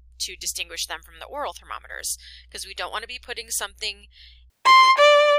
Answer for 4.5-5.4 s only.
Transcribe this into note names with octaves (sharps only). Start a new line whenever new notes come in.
C6
D5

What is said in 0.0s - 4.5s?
to distinguish them from the oral thermometers because we don't want to be putting something